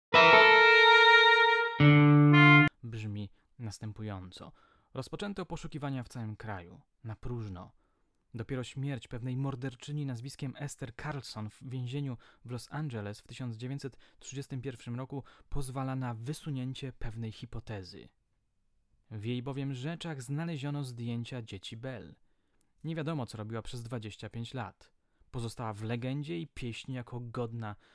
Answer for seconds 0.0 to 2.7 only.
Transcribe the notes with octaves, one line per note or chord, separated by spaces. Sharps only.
A#4 B4 E5
A4
D3
F4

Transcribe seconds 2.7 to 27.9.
brzmi następująco. Rozpoczęto poszukiwania w całym kraju, na próżno. Dopiero śmierć pewnej morderczyni nazwiskiem Esther Carlson w więzieniu w Los Angeles w 1931 roku pozwala na wysunięcie pewnej hipotezy. W jej bowiem rzeczach znaleziono zdjęcia dzieci Bell. Nie wiadomo, co robiła przez 25 lat. Pozostała w legendzie i pieśni jako godna